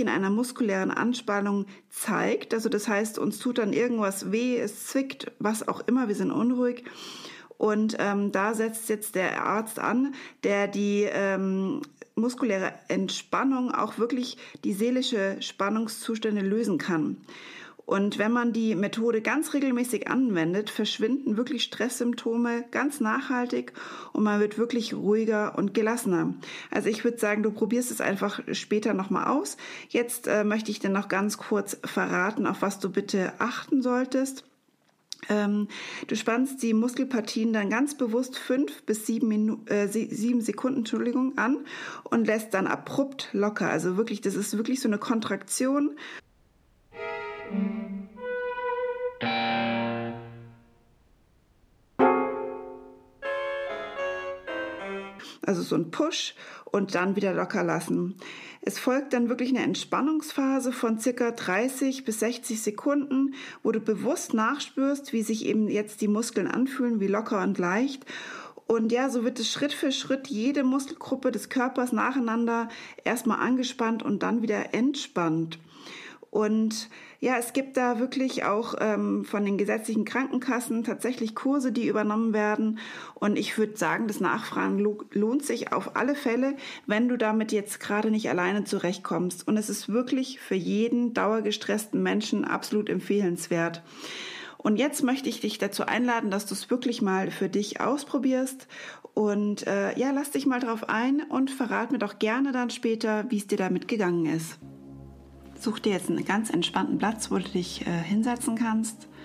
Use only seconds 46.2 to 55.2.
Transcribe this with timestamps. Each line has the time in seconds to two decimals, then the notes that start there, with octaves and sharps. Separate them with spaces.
46.94 G#4 A#4 E5
47.47 G3 A3
48.20 B4
49.22 A#2 G5
51.99 C4 F#4 G#4 A4 F5
53.22 F4 A4 C5 C#5
53.67 D2 G#3 G#4 E5 F5
53.97 F#2 F#3 C#5
54.47 F2 A2 D#4 E4 C5
54.79 G3